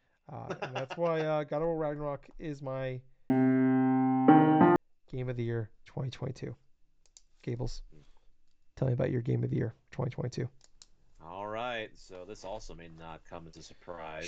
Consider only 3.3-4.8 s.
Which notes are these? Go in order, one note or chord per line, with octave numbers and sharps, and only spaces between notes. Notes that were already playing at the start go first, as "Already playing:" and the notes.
Already playing: C3
D#3
F3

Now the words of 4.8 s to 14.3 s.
game of the year 2022. Gables, tell me about your game of the year 2022. All right, so this also may not come as a surprise.